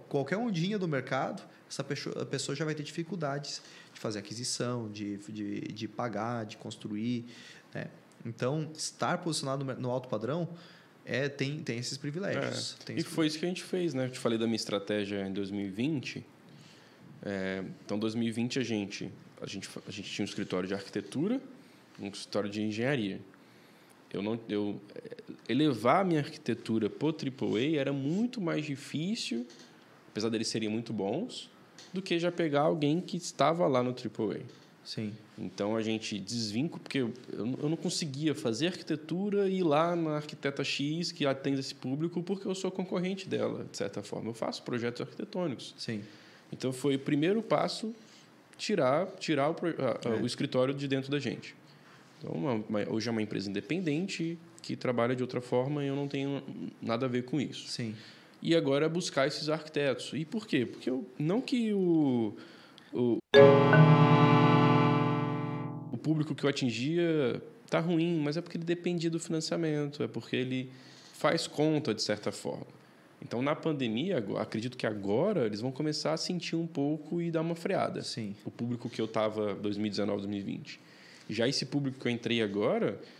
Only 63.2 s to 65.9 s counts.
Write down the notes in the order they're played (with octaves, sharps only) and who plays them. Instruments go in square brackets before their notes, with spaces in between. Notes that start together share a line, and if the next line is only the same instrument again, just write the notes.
[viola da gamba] B2 D3 E3 [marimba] G#4 C#5
[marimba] D#3